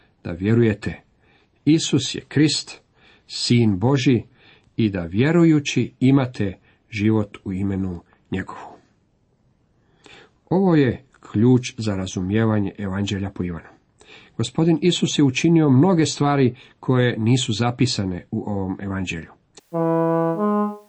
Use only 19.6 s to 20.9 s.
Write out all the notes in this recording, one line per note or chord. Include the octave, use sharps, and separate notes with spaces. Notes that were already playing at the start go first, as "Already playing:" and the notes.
E3
G#3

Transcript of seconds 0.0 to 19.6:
da vjerujete. Isus je Krist, Sin Boži i da vjerujući imate život u imenu njegovu. Ovo je ključ za razumijevanje evanđelja po Ivanu. Gospodin Isus je učinio mnoge stvari koje nisu zapisane u ovom evanđelju.